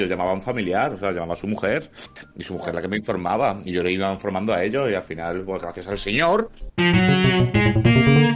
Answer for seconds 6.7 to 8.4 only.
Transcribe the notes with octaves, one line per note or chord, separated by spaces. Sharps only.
F3
A2 F#3
C#3
C3
B2
A2 G#3
A2
A2
A#2 A#3
C3
C#3
D3